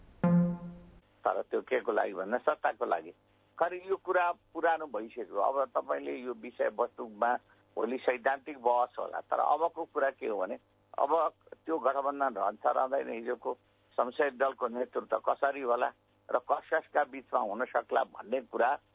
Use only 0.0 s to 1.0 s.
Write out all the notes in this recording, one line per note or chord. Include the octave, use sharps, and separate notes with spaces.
F3